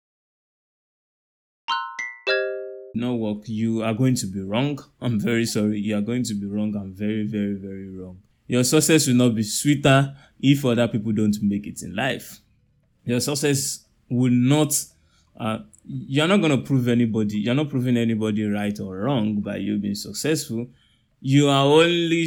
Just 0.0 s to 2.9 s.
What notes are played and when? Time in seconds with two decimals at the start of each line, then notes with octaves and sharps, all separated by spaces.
1.68 A#5 C6 E6 F#6
1.99 B6 C7
2.27 G4 C5 D#5 F6 G#6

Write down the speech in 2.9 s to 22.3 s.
not work. You are going to be wrong. I'm very sorry. You are going to be wrong. I'm very, very, very wrong. Your success will not be sweeter if other people don't make it in life. Your success will not, uh, you're not going to prove anybody, you're not proving anybody right or wrong by you being successful. You are only